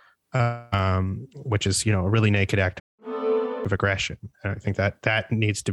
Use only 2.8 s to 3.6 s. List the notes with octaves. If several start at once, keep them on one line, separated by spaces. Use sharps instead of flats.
A3 B3 C4 A4 D5